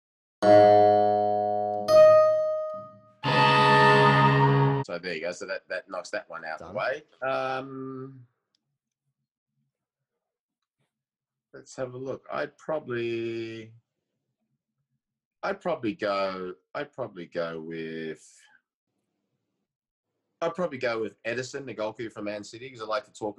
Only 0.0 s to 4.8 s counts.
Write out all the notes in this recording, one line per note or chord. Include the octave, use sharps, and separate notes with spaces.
G#2
D#5
C#3 G#3 B4 A5 A#5